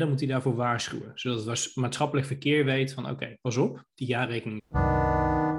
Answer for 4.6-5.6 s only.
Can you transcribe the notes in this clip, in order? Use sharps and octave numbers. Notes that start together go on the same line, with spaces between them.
C2 F#2 D#3 B3 D4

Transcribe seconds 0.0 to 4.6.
dan moet hij daarvoor waarschuwen, zodat het maatschappelijk verkeer weet van oké, pas op, die jaarrekening